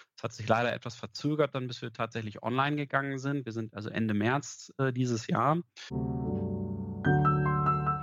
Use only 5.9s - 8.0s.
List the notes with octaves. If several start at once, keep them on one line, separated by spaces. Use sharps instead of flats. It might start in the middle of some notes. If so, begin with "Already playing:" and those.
Already playing: D2 C3 F#3 A3
G2 F#3 A3
D2 D3 F#3 G6
E6
C6
E6
E6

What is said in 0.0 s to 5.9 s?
es hat sich leider etwas verzögert, dann bis wir tatsächlich online gegangen sind. Wir sind also Ende März äh, dieses Jahr